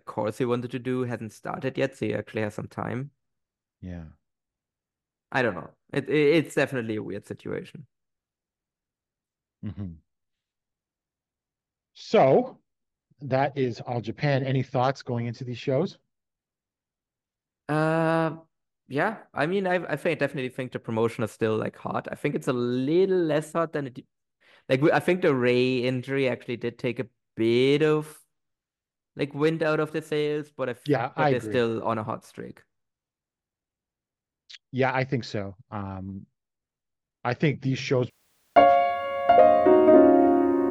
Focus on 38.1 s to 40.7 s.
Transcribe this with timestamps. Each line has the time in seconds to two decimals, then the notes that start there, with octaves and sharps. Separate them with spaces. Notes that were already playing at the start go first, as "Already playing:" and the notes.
38.56 C#5 F5
39.29 F5
39.38 C5 D#5
39.66 D#4 F#4
39.88 D#4
39.94 C#4 F4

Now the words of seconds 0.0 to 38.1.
course he wanted to do hasn't started yet, so he actually has some time. Yeah. I don't know. It, it it's definitely a weird situation. hmm So that is all Japan. Any thoughts going into these shows? Uh, yeah. I mean, I I think definitely think the promotion is still like hot. I think it's a little less hot than it. Like I think the Ray injury actually did take a bit of like wind out of the sails, but I f- Yeah, but I they're agree. still on a hot streak. Yeah, I think so. Um, I think these shows